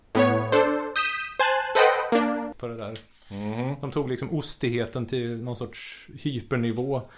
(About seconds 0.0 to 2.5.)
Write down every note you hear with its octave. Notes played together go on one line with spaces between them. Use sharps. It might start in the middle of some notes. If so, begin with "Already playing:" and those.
A2 B3 C#5
D4 A4 C5
D#6 G6 B6 D#7 E7
C5 G#5 A5 F#6
A4 B4 C5 D#5 F#5 G5
A#3 D4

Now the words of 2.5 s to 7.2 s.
på det där. Mhm. De tog liksom ostigheten till någon sorts hypernivå.